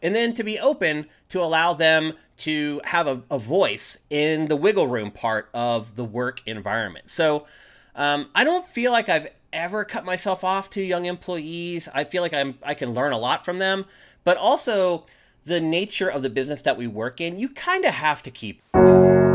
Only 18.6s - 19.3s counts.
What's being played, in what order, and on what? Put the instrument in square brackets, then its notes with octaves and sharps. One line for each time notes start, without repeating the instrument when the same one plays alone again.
[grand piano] F#1 F#2 F#3 F#4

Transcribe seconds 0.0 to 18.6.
And then to be open to allow them to have a, a voice in the wiggle room part of the work environment. So um, I don't feel like I've ever cut myself off to young employees. I feel like I'm I can learn a lot from them, but also the nature of the business that we work in, you kind of have to keep